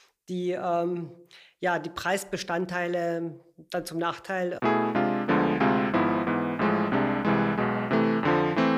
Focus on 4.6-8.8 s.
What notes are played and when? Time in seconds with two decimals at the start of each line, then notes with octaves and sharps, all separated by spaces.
4.62 B2 A3 E4 G#4
4.95 C3 G#3 D4 F4
5.28 D2 D3 F3 G#3 B3
5.60 D2 C3 G#3 C4 F4
5.93 G#1 G#2 F3 B3 E4
6.27 G#2 E3 B3
6.59 A1 A2 F3 G#3
6.92 C2 C3 G#3 D4
7.25 C2 C3 E3 G#3
7.58 B1 B2 G#3
7.91 C3 E3 A3
8.23 F2 D3 F3
8.56 E3 A3 C4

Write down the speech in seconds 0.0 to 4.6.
die, ähm, ja, die Preisbestandteile dann zum Nachteil